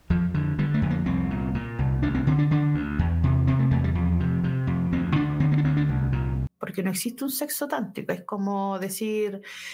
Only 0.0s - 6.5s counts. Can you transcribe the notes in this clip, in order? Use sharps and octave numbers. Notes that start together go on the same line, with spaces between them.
F2 F3
D3
D3 G3
A3
F2
A#3
C2 C4
A#2
A#2
C2
D2 D4
C4
D3 C4
D4
D3 D4
D2
E2
C3
C3 C4
A3
E2 A3
G3
F2
C3
C3
F2
D2 C4
D3 D4
D3 C4
A#3
D4
D2 C4
D4
C2
A#2